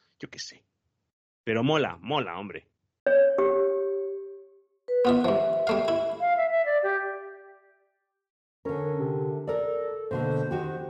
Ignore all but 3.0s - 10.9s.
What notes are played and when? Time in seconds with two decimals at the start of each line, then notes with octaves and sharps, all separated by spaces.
3.07 C#5
3.38 G4
4.88 B4
5.05 B3 F4 E5
5.25 G2 F3 E5
5.67 G3 A3 F5
5.88 E4
6.20 F5
6.37 E5
6.50 E5
6.65 D5
6.83 G4
8.65 D3 C#4 A#4
8.99 C3
9.47 A4 A#4 D5
10.11 B2 D3 A#3 C5
10.51 D#3 F#4 G4